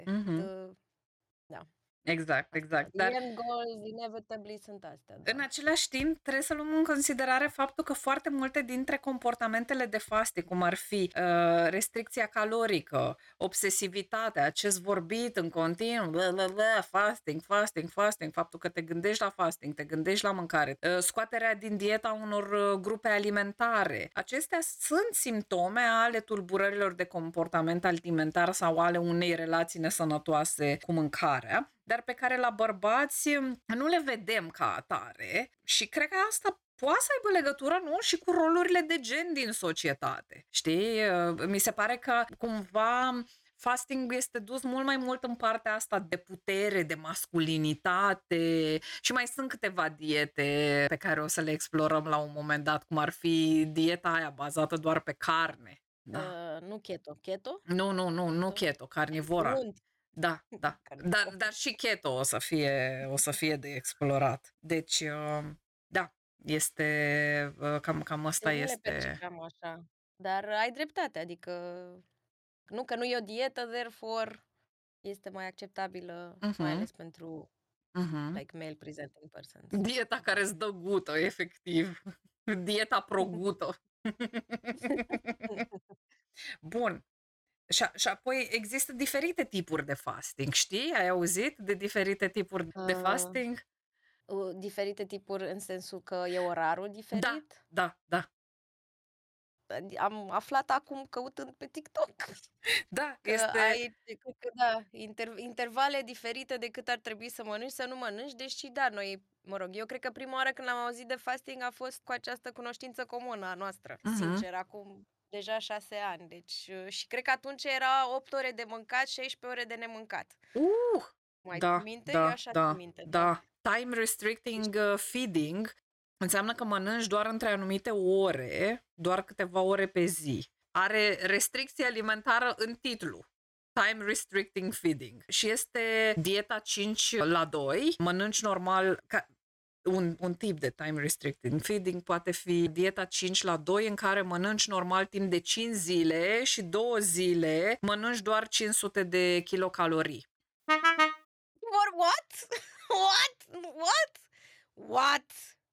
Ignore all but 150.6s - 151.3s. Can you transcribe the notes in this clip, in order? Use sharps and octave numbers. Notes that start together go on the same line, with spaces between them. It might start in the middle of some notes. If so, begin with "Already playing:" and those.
D#4
E4
D#4